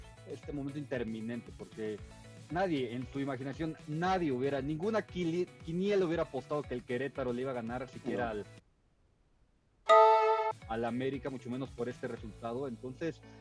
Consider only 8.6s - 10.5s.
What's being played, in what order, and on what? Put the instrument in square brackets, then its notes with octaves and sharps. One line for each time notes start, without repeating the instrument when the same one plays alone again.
[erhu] A4 [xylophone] E5 D#6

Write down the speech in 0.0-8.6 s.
este momento interminente, porque nadie en su imaginación, nadie hubiera, ninguna quiniela hubiera apostado que el Querétaro le iba a ganar siquiera al,